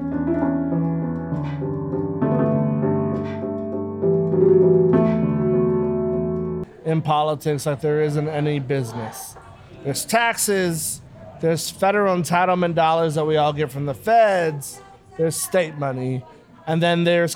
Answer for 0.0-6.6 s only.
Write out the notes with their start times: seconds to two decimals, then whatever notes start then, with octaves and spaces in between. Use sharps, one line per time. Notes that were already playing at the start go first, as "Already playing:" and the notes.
Already playing: E2 C#4
0.12 E2 D4
0.27 E4
0.34 D4
0.42 E2 C#4
0.72 E3
1.02 E2
1.32 D3
1.61 G2
1.92 G2
2.22 D3 A3
2.31 B3
2.39 A3
2.52 D3
2.82 G2
3.12 G2
3.42 G2
3.73 G2
4.02 E3 G3
4.32 G2 F#3
4.41 G3
4.48 F#3
4.62 E3 G3
4.93 E2 A3
5.22 D3
5.38 F#3
5.53 E2
5.82 E2
6.13 E2